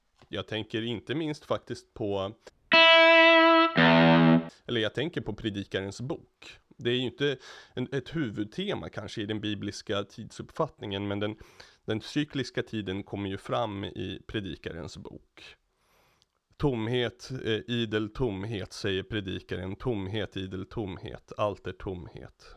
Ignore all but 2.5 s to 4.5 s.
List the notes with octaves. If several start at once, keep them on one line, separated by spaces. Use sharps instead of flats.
E4
E2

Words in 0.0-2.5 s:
Jag tänker inte minst faktiskt på,